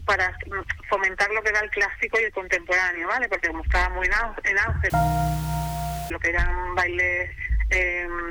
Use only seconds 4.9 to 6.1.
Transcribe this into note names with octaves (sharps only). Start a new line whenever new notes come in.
B1 D#3 F5 A#5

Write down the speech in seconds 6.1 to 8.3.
lo que eran bailes... Eh,